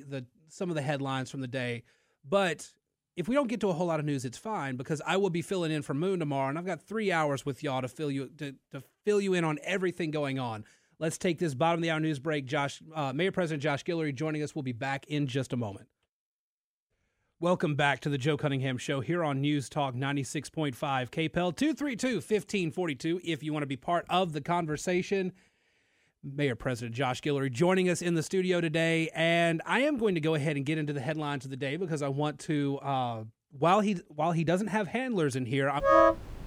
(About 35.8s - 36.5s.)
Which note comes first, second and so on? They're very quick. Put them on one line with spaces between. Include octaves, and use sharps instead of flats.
C#5 D#5 E4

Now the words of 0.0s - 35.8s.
the some of the headlines from the day. But if we don't get to a whole lot of news, it's fine because I will be filling in for Moon tomorrow, and I've got three hours with y'all to fill you to, to fill you in on everything going on. Let's take this bottom of the hour news break. Josh, uh, Mayor President Josh Guillory joining us. We'll be back in just a moment. Welcome back to the Joe Cunningham Show here on News Talk 96.5 KPEL 232 1542. If you want to be part of the conversation, Mayor President Josh Guillory joining us in the studio today. And I am going to go ahead and get into the headlines of the day because I want to, uh, while he while he doesn't have handlers in here, I